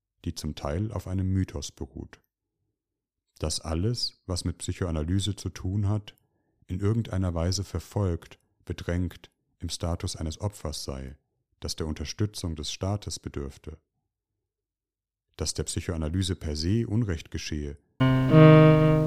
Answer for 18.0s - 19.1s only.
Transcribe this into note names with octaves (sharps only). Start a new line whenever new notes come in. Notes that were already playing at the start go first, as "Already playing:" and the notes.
Already playing: C3
D#3